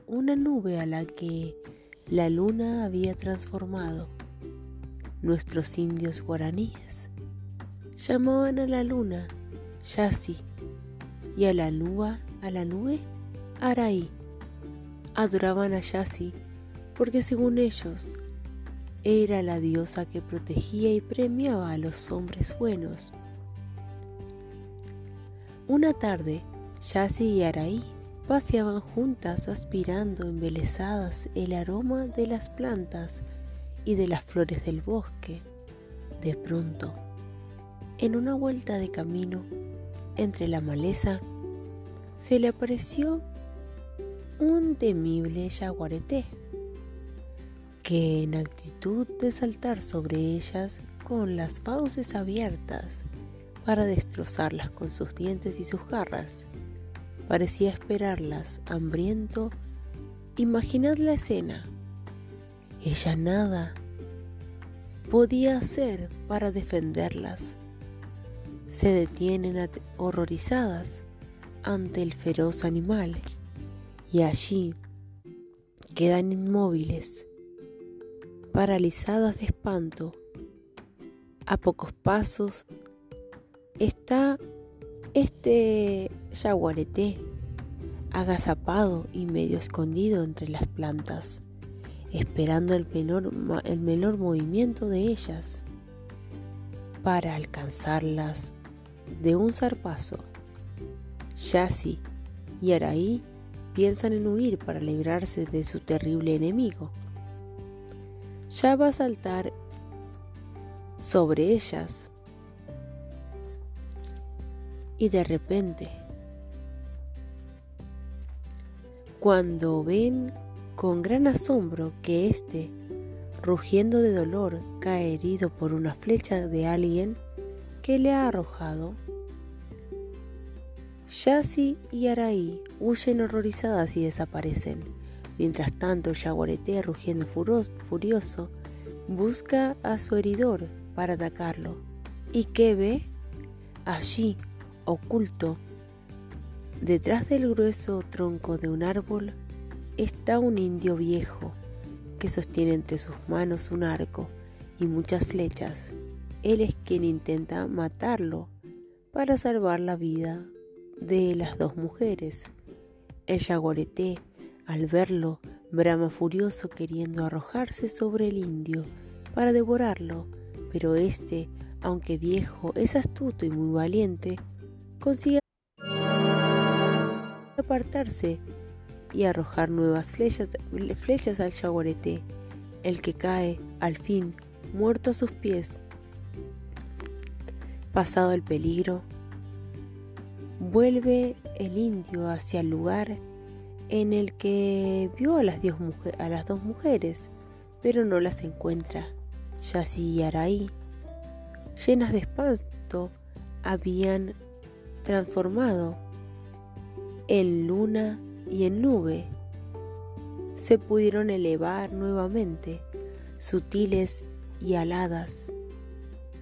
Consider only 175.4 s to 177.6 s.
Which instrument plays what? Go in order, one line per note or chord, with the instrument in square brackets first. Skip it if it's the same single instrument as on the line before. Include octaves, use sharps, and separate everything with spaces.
[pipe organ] A2 D#3 G3 C#5 F6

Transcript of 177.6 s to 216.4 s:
apartarse y arrojar nuevas flechas, flechas al yaguareté, el que cae, al fin, muerto a sus pies. Pasado el peligro, vuelve el indio hacia el lugar en el que vio a las, a las dos mujeres, pero no las encuentra. Yasi y Araí, llenas de espanto, habían transformado en luna y en nube, se pudieron elevar nuevamente, sutiles y aladas,